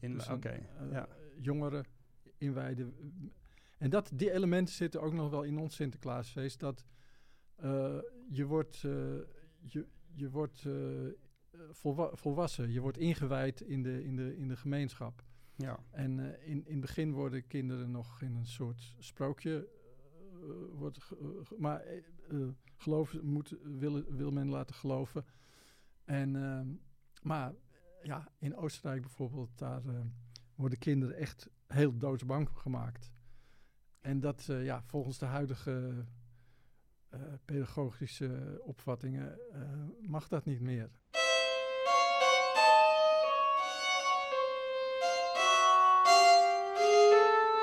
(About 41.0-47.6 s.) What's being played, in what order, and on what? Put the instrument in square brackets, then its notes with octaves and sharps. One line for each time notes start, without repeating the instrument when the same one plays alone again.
[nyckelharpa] C5 [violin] E5
[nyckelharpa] C#5 [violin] F5
[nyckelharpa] C5 [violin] F#5
[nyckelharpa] D#5 [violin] A5
[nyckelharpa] C#5
[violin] F#5
[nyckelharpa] C#5
C5
[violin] F5
[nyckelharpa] F#4 [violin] E5
[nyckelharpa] G4 [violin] F5
[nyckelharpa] G#4 [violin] F5
[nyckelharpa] A4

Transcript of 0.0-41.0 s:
In, dus Oké, okay, uh, ja. Jongeren inwijden. En dat, die elementen zitten ook nog wel in ons Sinterklaasfeest. Dat uh, je wordt, uh, je, je wordt volwa volwassen, je wordt ingewijd in de, in de, in de gemeenschap. Ja. En in, in het begin worden kinderen nog in een soort sprookje. wordt, maar geloof, moet, wil, wil men laten geloven. En, ehm, maar ja, in Oostenrijk bijvoorbeeld, daar worden kinderen echt heel doodsbang gemaakt. En dat, ja, volgens de huidige pedagogische opvattingen mag dat niet meer.